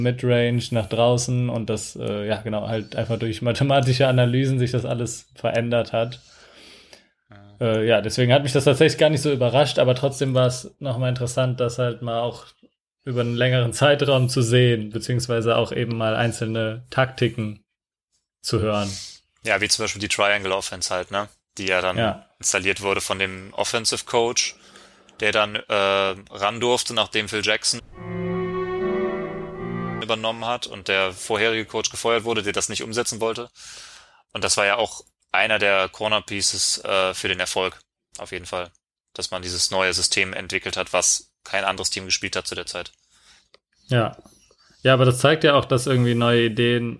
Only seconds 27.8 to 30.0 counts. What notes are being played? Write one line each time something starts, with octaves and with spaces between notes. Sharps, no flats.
A2 F3 F#4
A2 E3 G3
A#2 F3 G4